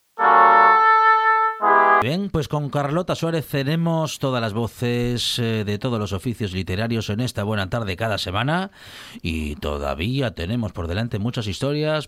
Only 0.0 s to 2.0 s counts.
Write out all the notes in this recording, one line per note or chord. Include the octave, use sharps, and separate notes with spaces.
G3 A#3 C#4 F#4 A4
G#3 B3 E4 G4 G#4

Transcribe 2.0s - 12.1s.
bien, pues con Carlota Suárez tenemos todas las voces eh, de todos los oficios literarios en esta buena tarde cada semana y todavía tenemos por delante muchas historias